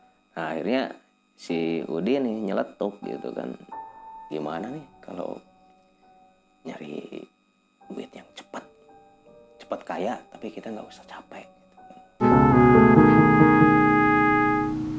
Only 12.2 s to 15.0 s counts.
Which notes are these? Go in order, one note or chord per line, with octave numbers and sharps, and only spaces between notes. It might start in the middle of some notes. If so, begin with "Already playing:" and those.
Already playing: B2 G#3 A4
C#2
B2 G#4
A3
D#3 G#4
D#3
D#3
D#3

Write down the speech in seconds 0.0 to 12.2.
Nah akhirnya si Udin nih nyeletuk gitu kan. Gimana nih kalau nyari duit yang cepat? Cepat kaya tapi kita nggak usah capek gitu kan